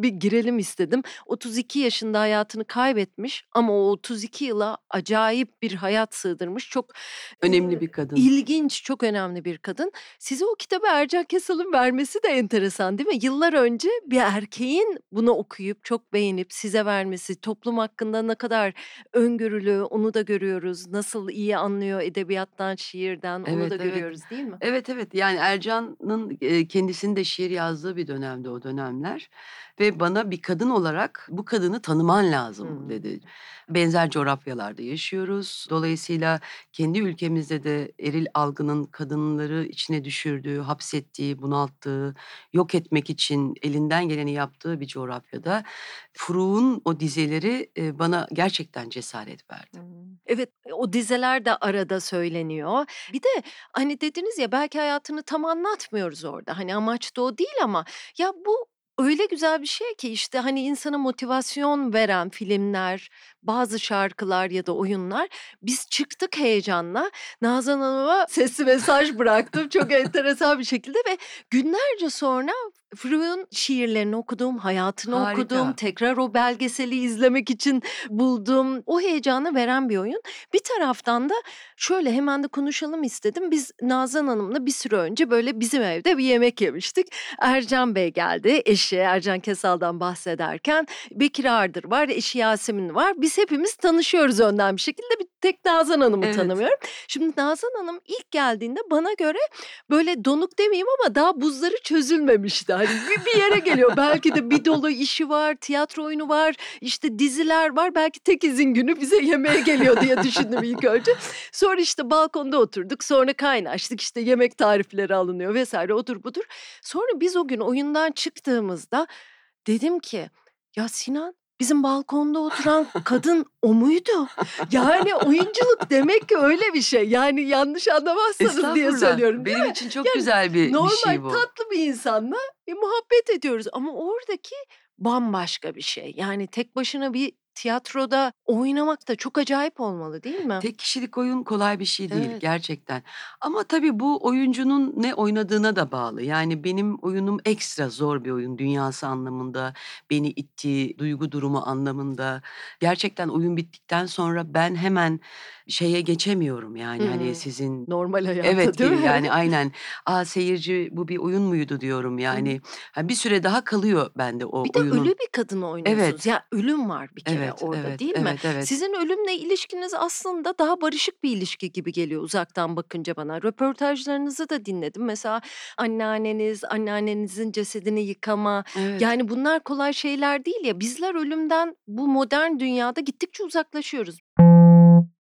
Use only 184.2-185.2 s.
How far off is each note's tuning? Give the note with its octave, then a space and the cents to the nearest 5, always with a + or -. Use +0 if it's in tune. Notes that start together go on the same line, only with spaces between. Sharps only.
F3 -40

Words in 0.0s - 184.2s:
bir girelim istedim. 32 yaşında hayatını kaybetmiş ama o 32 yıla acayip bir hayat sığdırmış. Çok önemli bir kadın. İlginç, çok önemli bir kadın. Size o kitabı Ercan Kesal'ın vermesi de enteresan değil mi? Yıllar önce bir erkeğin bunu okuyup çok beğenip size vermesi, toplum hakkında ne kadar öngörülü onu da görüyoruz. Nasıl iyi anlıyor edebiyattan Ercan şiirden onu evet, da evet. görüyoruz değil mi? Evet evet yani Ercan'ın kendisinin de şiir yazdığı bir dönemde o dönemler ve bana bir kadın olarak bu kadını tanıman lazım hmm. dedi. Benzer coğrafyalarda yaşıyoruz. Dolayısıyla kendi ülkemizde de eril algının kadınları içine düşürdüğü, hapsettiği, bunalttığı, yok etmek için elinden geleni yaptığı bir coğrafyada Furuğun o dizeleri bana gerçekten cesaret verdi. Hmm. Evet o dizeler de arada söyleniyor. Bir de hani dediniz ya belki hayatını tam anlatmıyoruz orada. Hani amaç da o değil ama ya bu öyle güzel bir şey ki işte hani insana motivasyon veren filmler, bazı şarkılar ya da oyunlar. Biz çıktık heyecanla. Nazan Hanım'a sesli mesaj bıraktım çok enteresan bir şekilde ve günlerce sonra Freud'un şiirlerini okudum, hayatını Harika. okudum, tekrar o belgeseli izlemek için buldum. O heyecanı veren bir oyun. Bir taraftan da şöyle hemen de konuşalım istedim. Biz Nazan Hanım'la bir süre önce böyle bizim evde bir yemek yemiştik. Ercan Bey geldi, eşi Ercan Kesal'dan bahsederken. Bekir Ardır var, eşi Yasemin var. Biz hepimiz tanışıyoruz önden bir şekilde. Bir tek Nazan Hanım'ı Evet. tanımıyorum. Şimdi Nazan Hanım ilk geldiğinde bana göre böyle donuk demeyeyim ama daha buzları çözülmemişti. Hani bir, bir yere geliyor. Belki de bir dolu işi var, tiyatro oyunu var, işte diziler var. Belki tek izin günü bize yemeğe geliyor diye düşündüm ilk önce. Sonra işte balkonda oturduk. Sonra kaynaştık. işte yemek tarifleri alınıyor vesaire odur budur. Sonra biz o gün oyundan çıktığımızda dedim ki ya Sinan bizim balkonda oturan kadın o muydu? Yani oyunculuk demek ki öyle bir şey. Yani yanlış anlamazsanız diye söylüyorum. Benim mi? için çok Yani güzel bir, bir Normal şey bu. tatlı bir insanla e, muhabbet ediyoruz ama oradaki bambaşka bir şey. Yani tek başına bir tiyatroda oynamak da çok acayip olmalı değil mi? Tek kişilik oyun kolay bir şey değil Evet. gerçekten. Ama tabii bu oyuncunun ne oynadığına da bağlı. Yani benim oyunum ekstra zor bir oyun dünyası anlamında, beni ittiği duygu durumu anlamında. Gerçekten oyun bittikten sonra ben hemen şeye geçemiyorum yani Hmm. hani sizin Normal hayatta Evet değil mi? yani aynen. Aa seyirci bu bir oyun muydu diyorum yani. Ha, bir süre daha kalıyor bende o Bir de oyunun. ölü bir kadını oynuyorsunuz. Evet. Ya ölüm var bir kere Evet, orada evet, değil mi? evet, evet. Sizin ölümle ilişkiniz aslında daha barışık bir ilişki gibi geliyor uzaktan bakınca bana. Röportajlarınızı da dinledim. Mesela anneanneniz, anneannenizin cesedini yıkama. Evet. Yani bunlar kolay şeyler değil ya. Bizler ölümden bu modern dünyada gittikçe uzaklaşıyoruz.